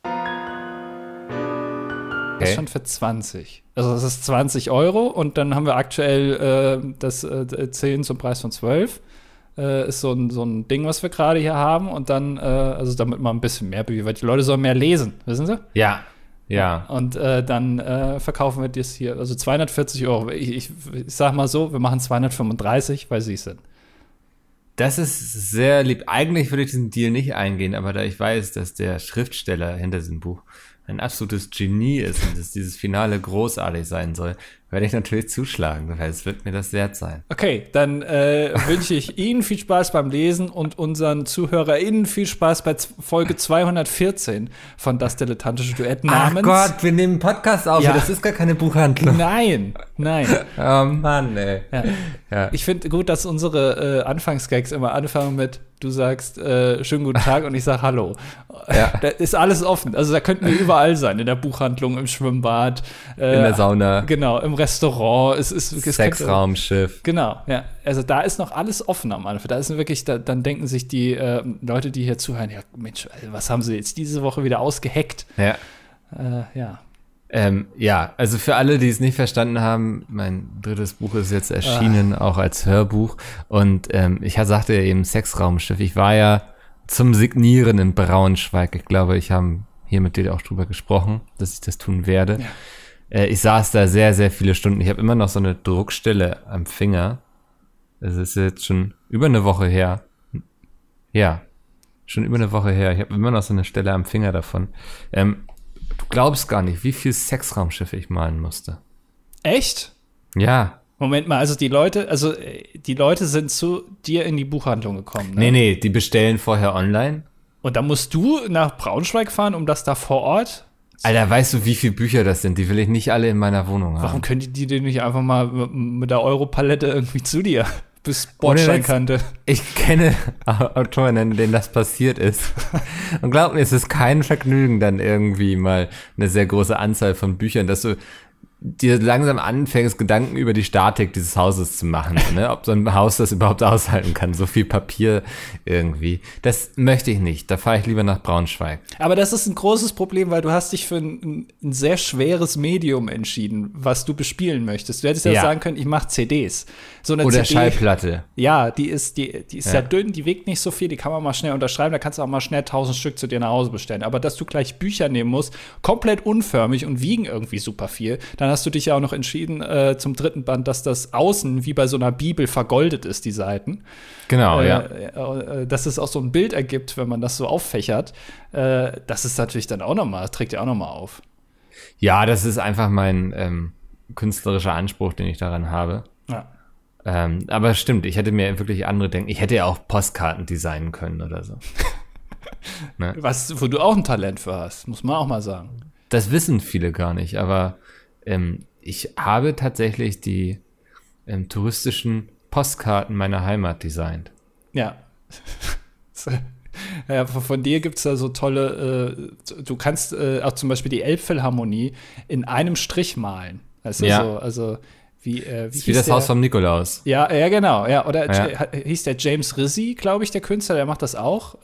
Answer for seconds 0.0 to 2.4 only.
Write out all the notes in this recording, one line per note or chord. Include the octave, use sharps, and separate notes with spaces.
F3 B3 F4 A#5
G#6
F#6
B2 G#3 B3 D4
F#6
F6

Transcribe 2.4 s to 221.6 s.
das schon für 20. Also das ist 20 Euro und dann haben wir aktuell äh, das äh, 10 zum Preis von 12. Äh, ist so ein, so ein Ding, was wir gerade hier haben und dann, äh, also damit man ein bisschen mehr, weil die Leute sollen mehr lesen, wissen Sie? Ja, ja. Und äh, dann äh, verkaufen wir das hier, also 240 Euro. Ich, ich, ich sag mal so, wir machen 235, weil sie es sind. Das ist sehr lieb. Eigentlich würde ich diesen Deal nicht eingehen, aber da ich weiß, dass der Schriftsteller hinter diesem Buch ein absolutes Genie ist und dass dieses Finale großartig sein soll, werde ich natürlich zuschlagen, weil es wird mir das wert sein. Okay, dann äh, wünsche ich Ihnen viel Spaß beim Lesen und unseren ZuhörerInnen viel Spaß bei Folge 214 von Das Dilettantische Duett Ach namens. Gott, wir nehmen einen Podcast auf, Ja. das ist gar keine Buchhandlung. Nein, nein. Oh Mann, ey. Ja. Ja. Ich finde gut, dass unsere äh, Anfangsgags immer anfangen mit du sagst äh, schönen guten Tag und ich sag Hallo. Ja. Da ist alles offen. Also da könnten wir überall sein, in der Buchhandlung, im Schwimmbad, äh, in der Sauna. Genau, im Restaurant. Es ist es Sexraumschiff. Genau, ja. Also da ist noch alles offen am Anfang. Da ist wirklich, da, dann denken sich die äh, Leute, die hier zuhören, ja Mensch, was haben sie jetzt diese Woche wieder ausgeheckt? Ja. Äh, ja. Ähm, ja, also für alle, die es nicht verstanden haben, mein drittes Buch ist jetzt erschienen, ah. auch als Hörbuch. Und ähm, ich sagte ja eben Sexraumschiff. Ich war ja zum Signieren in Braunschweig. Ich glaube, ich habe hier mit dir auch drüber gesprochen, dass ich das tun werde. Ja. Äh, ich saß da sehr, sehr viele Stunden. Ich habe immer noch so eine Druckstelle am Finger. Das ist jetzt schon über eine Woche her. Ja, schon über eine Woche her. Ich habe immer noch so eine Stelle am Finger davon. Ähm, Du glaubst gar nicht, wie viel Sexraumschiffe ich malen musste. Echt? Ja. Moment mal, also die Leute, also äh, die Leute sind zu dir in die Buchhandlung gekommen. Ne? Nee, nee, die bestellen vorher online. Und dann musst du nach Braunschweig fahren, um das da vor Ort. Alter, weißt du, wie viele Bücher das sind? Die will ich nicht alle in meiner Wohnung haben. Warum können die die nicht einfach mal mit der Europalette irgendwie zu dir? bis Bordsteinkante. Ich kenne Autoren, denen das passiert ist. Und glaub mir, es ist kein Vergnügen, dann irgendwie mal eine sehr große Anzahl von Büchern, dass du dir langsam anfängst, Gedanken über die Statik dieses Hauses zu machen, ne? ob so ein Haus das überhaupt aushalten kann, so viel Papier irgendwie. Das möchte ich nicht. Da fahre ich lieber nach Braunschweig. Aber das ist ein großes Problem, weil du hast dich für ein, ein sehr schweres Medium entschieden, was du bespielen möchtest. Du hättest ja, ja sagen können, ich mache CDs. So eine Oder CD, Schallplatte. Ja, die ist, die, die ist ja. sehr dünn, die wiegt nicht so viel, die kann man mal schnell unterschreiben, da kannst du auch mal schnell tausend Stück zu dir nach Hause bestellen. Aber dass du gleich Bücher nehmen musst, komplett unförmig und wiegen irgendwie super viel, dann hast du dich ja auch noch entschieden äh, zum dritten Band, dass das außen wie bei so einer Bibel vergoldet ist, die Seiten. Genau, äh, ja. Äh, dass es auch so ein Bild ergibt, wenn man das so auffächert. Äh, das ist natürlich dann auch nochmal, trägt ja auch nochmal auf. Ja, das ist einfach mein ähm, künstlerischer Anspruch, den ich daran habe. Ja. Ähm, aber stimmt, ich hätte mir wirklich andere denken. Ich hätte ja auch Postkarten designen können oder so. ne? Was, wo du auch ein Talent für hast, muss man auch mal sagen. Das wissen viele gar nicht, aber ähm, ich habe tatsächlich die ähm, touristischen Postkarten meiner Heimat designt. Ja. ja von dir gibt es da so tolle, äh, du kannst äh, auch zum Beispiel die Elbphilharmonie in einem Strich malen. Du, ja. so, also wie, äh, wie, wie das der? Haus vom Nikolaus. Ja, ja, genau. Ja, oder ja. hieß der James Rizzi, glaube ich, der Künstler, der macht das auch.